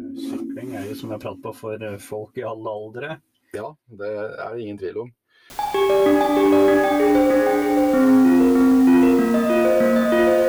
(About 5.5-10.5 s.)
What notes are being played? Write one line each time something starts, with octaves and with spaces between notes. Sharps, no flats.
G#5
G4
D5
D4
G#5
G4
D5
D4
G5
G#4
C5
D4
G5
G#4
C5
C4
C4
F4
A#4
C4
C4
F4
A#4
A#3
D#5
F4
C5
A#3
D#5
F4
C5